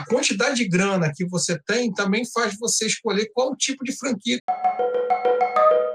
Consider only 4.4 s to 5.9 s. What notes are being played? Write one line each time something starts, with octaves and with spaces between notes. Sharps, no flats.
F#5
F#5
B4
B4
F#5
B4
F#5
D#5 D#6
B4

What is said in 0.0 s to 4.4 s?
quantidade de grana que você tem também faz você escolher qual tipo de franquia